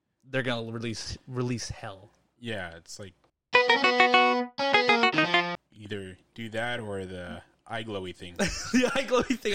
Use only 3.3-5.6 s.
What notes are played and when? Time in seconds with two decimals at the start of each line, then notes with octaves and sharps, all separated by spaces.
3.55 B3 B4
3.69 B3 A#4
3.76 C#4
3.84 B3 F#4
4.00 F#4
4.14 F#4
4.59 C#4
4.74 B3 G#4
4.89 A#3 G#4
5.03 F#4
5.14 D#3
5.18 D#4
5.24 F3
5.34 F4